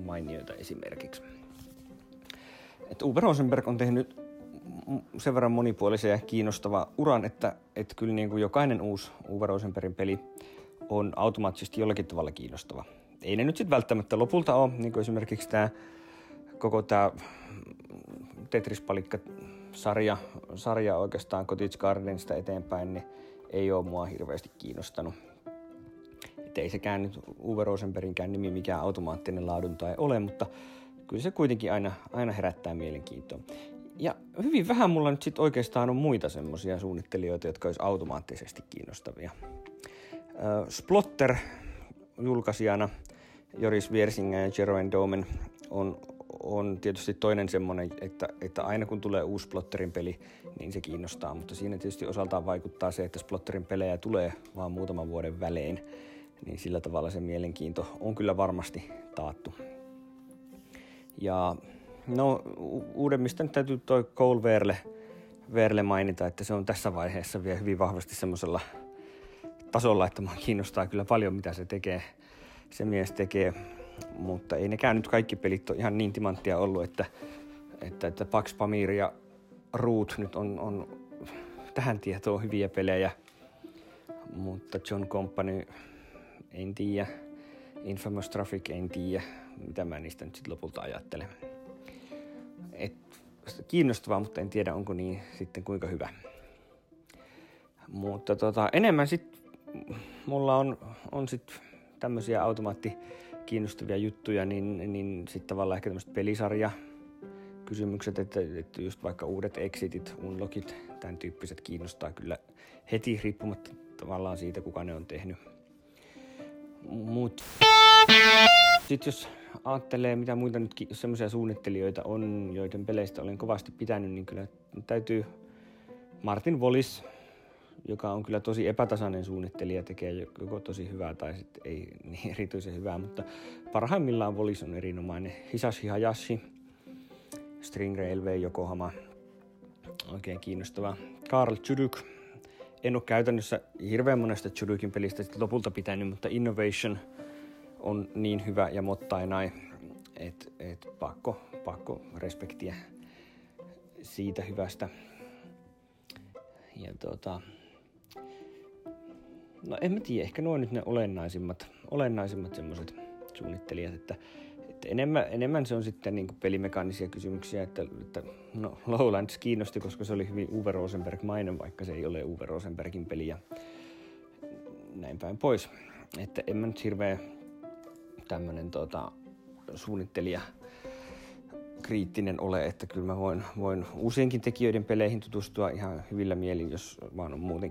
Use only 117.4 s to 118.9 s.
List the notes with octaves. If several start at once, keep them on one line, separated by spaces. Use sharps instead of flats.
A4
A3
F5